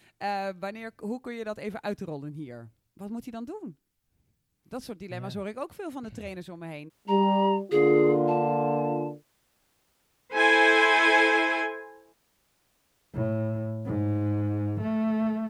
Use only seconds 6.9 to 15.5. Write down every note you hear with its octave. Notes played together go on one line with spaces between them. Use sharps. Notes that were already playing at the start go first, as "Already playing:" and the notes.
G3 A#5
D3 A#3 F4 G#4
A5
E4 A4 C5 G#5
A2
G#2
A3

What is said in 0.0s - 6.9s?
eh, wanneer, hoe kun je dat even uitrollen hier? Wat moet hij dan doen? Dat soort dilemma's Ja. hoor ik ook veel van de trainers om me heen.